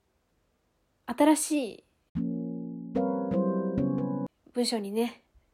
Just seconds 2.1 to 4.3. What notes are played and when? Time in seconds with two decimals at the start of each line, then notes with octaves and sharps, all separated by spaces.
2.15 F3 A#3 C#4
2.95 G3 C4 A#4 B4 C#5 F5
3.31 F#3 G3 E4 C5
3.78 C#3 B3 C#4 C#5
3.98 B4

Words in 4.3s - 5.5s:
文章にね、